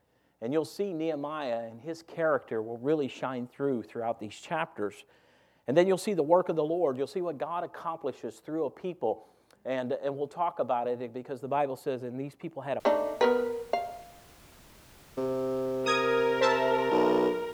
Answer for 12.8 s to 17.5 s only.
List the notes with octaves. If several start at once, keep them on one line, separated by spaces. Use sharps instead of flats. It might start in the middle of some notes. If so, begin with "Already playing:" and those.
A3 D4 D#4
B3 A#4 B4
F5
C3
A#4 D#6 G#6
C5 E5 A5
B1